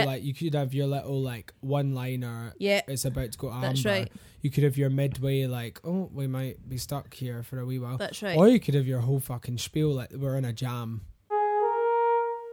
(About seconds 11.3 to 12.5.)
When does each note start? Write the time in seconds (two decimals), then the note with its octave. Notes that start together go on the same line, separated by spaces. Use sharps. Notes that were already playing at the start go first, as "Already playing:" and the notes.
Already playing: G#4
11.62 A#4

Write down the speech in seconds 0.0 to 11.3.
So like you could have your little like one liner. Yeah, It's about to go amber. that's right. You could have your midway like, oh, we might be stuck here for a wee while. That's right. Or you could have your whole fucking spiel like we're in a jam.